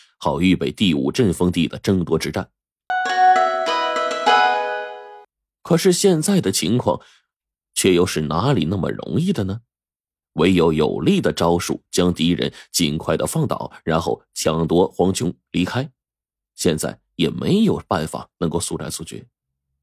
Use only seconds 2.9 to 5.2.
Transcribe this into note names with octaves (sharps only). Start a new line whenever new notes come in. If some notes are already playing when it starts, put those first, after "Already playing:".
Already playing: F#5
F#4 C#5
E5
E4 B4 D#5
E5
E5
G#4 B4 D#5 F#5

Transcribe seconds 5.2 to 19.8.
可是现在的情况，却又是哪里那么容易的呢？唯有有力的招数，将敌人尽快的放倒，然后抢夺黄琼离开。现在也没有办法能够速战速决。